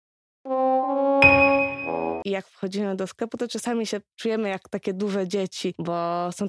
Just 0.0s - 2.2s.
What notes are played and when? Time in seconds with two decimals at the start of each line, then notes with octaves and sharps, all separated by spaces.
0.46 C4
0.84 C#4
1.22 D#7
1.85 E2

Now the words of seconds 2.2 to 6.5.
I jak wchodzimy do sklepu, to czasami się czujemy jak takie duże dzieci, bo są